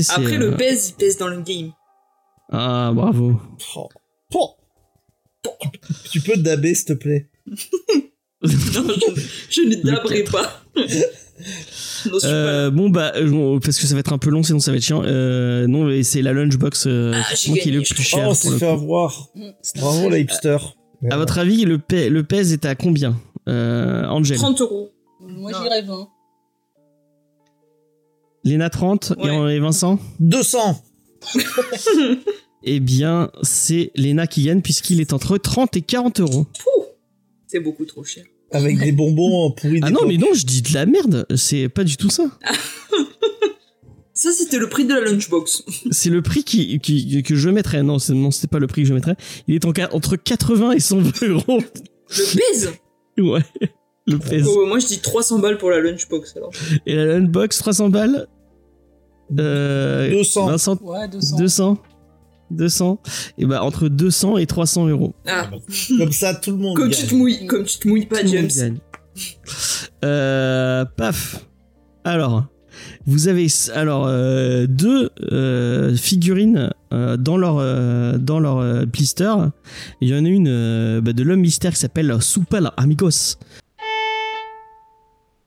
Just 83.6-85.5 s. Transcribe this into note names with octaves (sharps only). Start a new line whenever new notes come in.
A4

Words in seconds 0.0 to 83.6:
c'est, Après euh, le pèse, il pèse dans le game. Ah bravo. Oh. Oh. Tu peux daber, s'il te plaît? Non, je, je ne daberai pas. non, Euh, bon bah euh, bon, parce que ça va être un peu long sinon ça va être chiant. Euh, non mais c'est la lunchbox euh, Ah, qui est le plus cher. Oh, on s'est fait avoir. Mm, c'est Bravo, la hipster. À votre avis le, pe- le pèse est à combien euh, Angel. pas. 30 euros. Moi, j'irais 20. Léna 30 et- Ouais. et Vincent 200 Eh bien c'est Léna qui gagne puisqu'il est entre 30 et 40 euros. C'est beaucoup trop cher. Avec des bonbons pourris Ah non mais non je dis de la merde. C'est pas du tout ça. Ça c'était le prix de la lunchbox. C'est le prix qui, qui- que je mettrais. Non, c'est, non, c'était pas le prix que je mettrais. Il est en, entre 80 et 120 euros. Le pèse? Ouais, le pèse. Oh, Moi je dis 300 balles pour la lunchbox alors. Et la lunchbox, 300 balles. Euh, 200. Vincent, Ouais, 200. 200. 200. Et bah, entre 200 et 300 euros. Ah, Comme ça, tout le monde comme gagne. tu te mouilles, comme tu te mouilles pas Tout James. Euh, paf. Alors, vous avez alors euh, deux euh, figurines euh, dans leur euh, dans leur euh, blister. Il y en a une euh, bah, de l'homme mystère qui s'appelle Super Amigos.